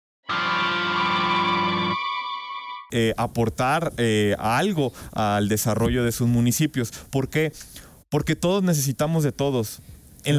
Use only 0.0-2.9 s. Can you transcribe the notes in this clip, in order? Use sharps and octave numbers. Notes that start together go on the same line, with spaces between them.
G2 F3 B5 C#6 D6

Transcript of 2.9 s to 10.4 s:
eh, aportar eh, algo al desarrollo de sus municipios. ¿Por qué? Porque todos necesitamos de todos. En